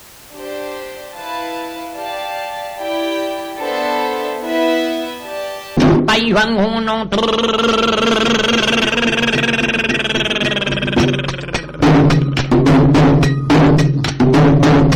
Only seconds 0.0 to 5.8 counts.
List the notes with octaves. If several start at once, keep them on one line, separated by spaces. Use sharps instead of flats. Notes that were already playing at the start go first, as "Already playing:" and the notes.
D4 G4 C5
E4 B4 F5 A5
G4 D5 F5 A5
E4 G4 D5 G5
B3 D4 A4 C5 E5
B3 E4 B4 E5
G4 D5 A5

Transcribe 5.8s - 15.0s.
白悬空中。